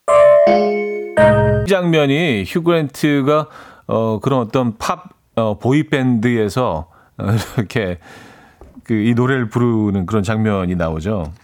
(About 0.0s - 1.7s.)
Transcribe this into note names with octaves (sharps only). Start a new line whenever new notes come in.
D5 E5 C6
G#3 F4 C#7
C2 A2 G#3 D#5 A#5 G6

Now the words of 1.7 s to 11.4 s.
장면이 휴 그랜트가 어 그런 어떤 팝 어, boy band에서 어, 이렇게 그이 노래를 부르는 그런 장면이 나오죠.